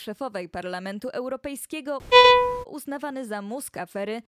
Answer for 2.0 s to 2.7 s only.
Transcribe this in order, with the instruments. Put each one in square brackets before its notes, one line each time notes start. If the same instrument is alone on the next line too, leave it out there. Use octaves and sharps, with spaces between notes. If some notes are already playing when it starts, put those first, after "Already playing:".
[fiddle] B4